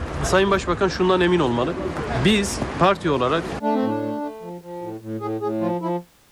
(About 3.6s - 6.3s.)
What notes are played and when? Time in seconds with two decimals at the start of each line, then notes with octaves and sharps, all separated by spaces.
3.62 A3 D4
3.73 C4
3.82 A2 D4
4.02 A3
4.21 A3
4.41 F3
4.61 F3
4.81 A2
5.01 A2
5.21 A2 G#4
5.41 A2 G#4
5.60 F3 F4
5.81 F3 E4